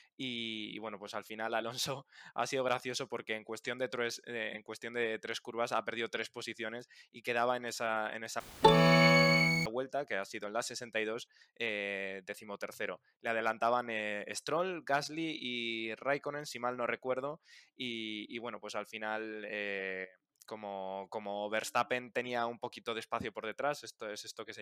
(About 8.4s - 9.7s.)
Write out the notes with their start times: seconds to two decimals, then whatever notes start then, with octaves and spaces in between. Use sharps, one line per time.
8.65 E3 B3 A4 C#5 D6 C#7